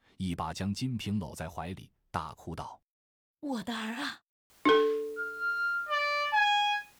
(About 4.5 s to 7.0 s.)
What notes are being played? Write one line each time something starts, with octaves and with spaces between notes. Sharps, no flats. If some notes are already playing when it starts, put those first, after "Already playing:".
D4 A4
F6
D5
G#5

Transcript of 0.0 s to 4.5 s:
一把将金瓶搂在怀里，大哭道。我的儿啊，